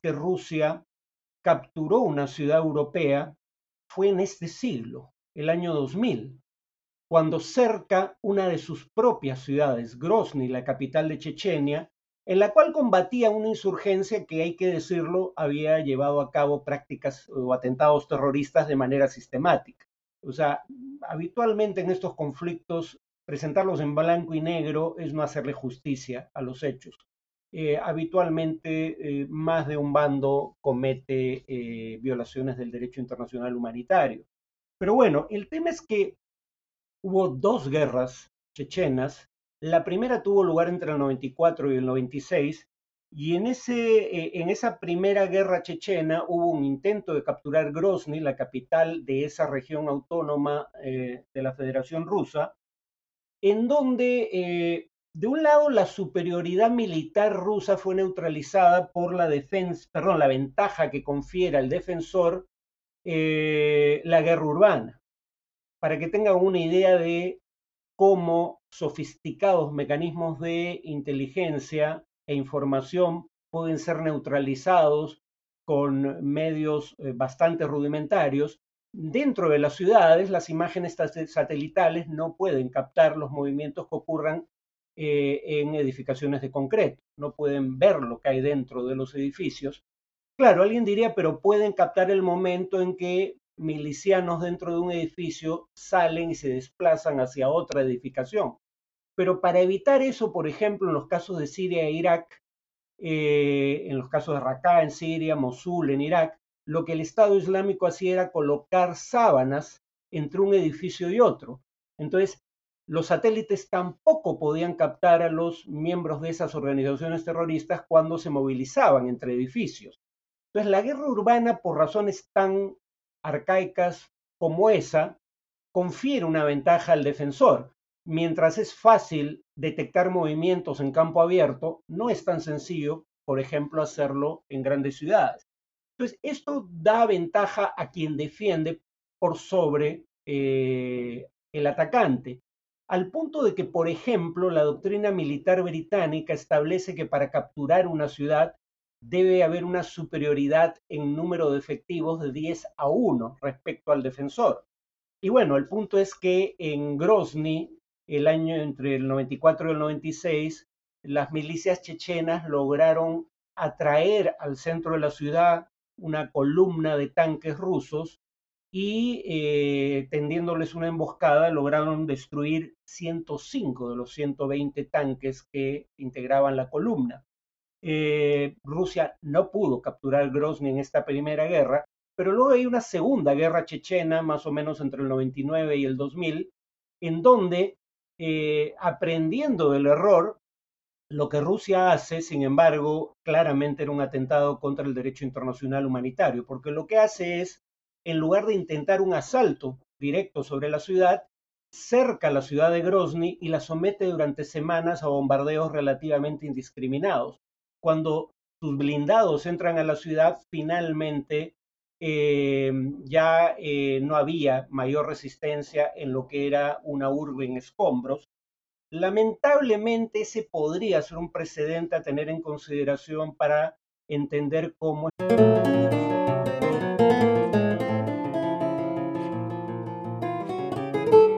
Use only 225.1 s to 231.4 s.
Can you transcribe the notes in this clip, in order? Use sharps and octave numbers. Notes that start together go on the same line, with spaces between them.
F#3
A#3
A#2 A3
F#3
C#4
A#2
D#3 D4
F#3
C3
C3 C4
D#3 C4
B3
F#3
F3 A#3
B3
A2 A#3
F3
A2 G#3
F3
C4
A2
F3 D4
C#3
E4
F3
C#3 E4
F3
C#3
F3
A#2
F3
A#2
F3
A#2
E3 F4
G3
F#4
C#3
F#4
C#3 G4
E3 G#4
A#4
G3 A4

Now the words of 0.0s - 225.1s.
que Rusia capturó una ciudad europea fue en este siglo, el año 2000, cuando cerca una de sus propias ciudades, Grozny, la capital de Chechenia, en la cual combatía una insurgencia que, hay que decirlo, había llevado a cabo prácticas o atentados terroristas de manera sistemática. O sea, habitualmente en estos conflictos presentarlos en blanco y negro es no hacerle justicia a los hechos. Eh, habitualmente eh, más de un bando comete eh, violaciones del derecho internacional humanitario. Pero bueno, el tema es que hubo dos guerras chechenas. La primera tuvo lugar entre el 94 y el 96 y en, ese, en esa primera guerra chechena hubo un intento de capturar Grozny, la capital de esa región autónoma de la Federación Rusa, en donde de un lado, la superioridad militar rusa fue neutralizada por la defensa, perdón, la ventaja que confiere al defensor eh, la guerra urbana. Para que tengan una idea de cómo sofisticados mecanismos de inteligencia e información pueden ser neutralizados con medios eh, bastante rudimentarios. Dentro de las ciudades, las imágenes satelitales no pueden captar los movimientos que ocurran eh, en edificaciones de concreto. No pueden ver lo que hay dentro de los edificios. Claro, alguien diría, pero pueden captar el momento en que milicianos dentro de un edificio salen y se desplazan hacia otra edificación. Pero para evitar eso, por ejemplo, en los casos de Siria e Irak, eh, en los casos de Raqqa en Siria, Mosul en Irak, lo que el Estado Islámico hacía era colocar sábanas entre un edificio y otro. Entonces, los satélites tampoco podían captar a los miembros de esas organizaciones terroristas cuando se movilizaban entre edificios. Entonces, la guerra urbana, por razones tan arcaicas como esa, confiere una ventaja al defensor. Mientras es fácil detectar movimientos en campo abierto, no es tan sencillo, por ejemplo, hacerlo en grandes ciudades. Entonces, esto da ventaja a quien defiende por sobre eh, el atacante al punto de que, por ejemplo, la doctrina militar británica establece que para capturar una ciudad debe haber una superioridad en número de efectivos de 10 a 1 respecto al defensor. Y bueno, el punto es que en Grozny, el año entre el 94 y el 96, las milicias chechenas lograron atraer al centro de la ciudad una columna de tanques rusos y eh, tendiéndoles una emboscada lograron destruir 105 de los 120 tanques que integraban la columna. Eh, Rusia no pudo capturar Grozny en esta primera guerra, pero luego hay una segunda guerra chechena, más o menos entre el 99 y el 2000, en donde, eh, aprendiendo del error, lo que Rusia hace, sin embargo, claramente era un atentado contra el derecho internacional humanitario, porque lo que hace es, en lugar de intentar un asalto directo sobre la ciudad, cerca la ciudad de Grozny y la somete durante semanas a bombardeos relativamente indiscriminados. Cuando sus blindados entran a la ciudad, finalmente eh, ya eh, no había mayor resistencia en lo que era una urbe en escombros. Lamentablemente ese podría ser un precedente a tener en consideración para entender cómo